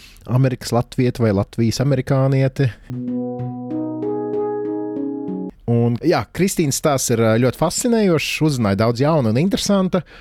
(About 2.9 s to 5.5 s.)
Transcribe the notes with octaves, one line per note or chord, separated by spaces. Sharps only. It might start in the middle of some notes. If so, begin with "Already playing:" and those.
Already playing: B2
B3
B2
D#4
G#4
G#4
D#4
C#4
F#3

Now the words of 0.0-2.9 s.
Amerikas latvieti vai Latvijas amerikānieti?